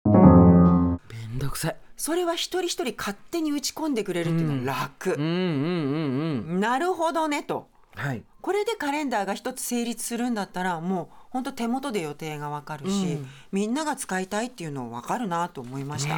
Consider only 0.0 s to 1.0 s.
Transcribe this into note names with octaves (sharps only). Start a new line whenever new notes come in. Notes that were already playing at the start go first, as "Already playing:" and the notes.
G#2
F#3
F2